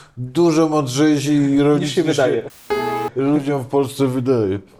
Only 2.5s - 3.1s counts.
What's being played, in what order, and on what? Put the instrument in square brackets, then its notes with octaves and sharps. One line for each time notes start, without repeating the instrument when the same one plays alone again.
[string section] B2 A3 E4 A4 [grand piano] G#4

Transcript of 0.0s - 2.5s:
dużo mądrzejsi i rolnicy się wydaje.